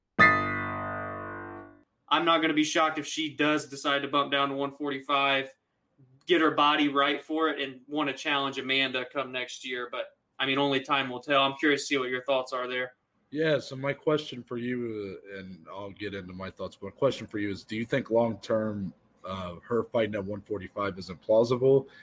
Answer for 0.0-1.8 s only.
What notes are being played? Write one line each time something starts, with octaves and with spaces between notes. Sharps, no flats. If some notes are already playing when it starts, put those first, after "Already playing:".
G1 D#6 A6 B6 C7